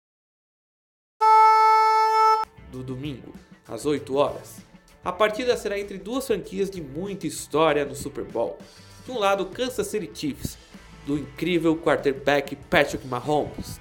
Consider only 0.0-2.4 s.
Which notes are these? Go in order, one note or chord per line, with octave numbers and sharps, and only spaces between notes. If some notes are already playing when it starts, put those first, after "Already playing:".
A4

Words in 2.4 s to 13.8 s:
do domingo, às 8 horas. A partida será entre duas franquias de muita história no Super Bowl. De um lado, Kansas City Chiefs, do incrível quarterback Patrick Mahomes.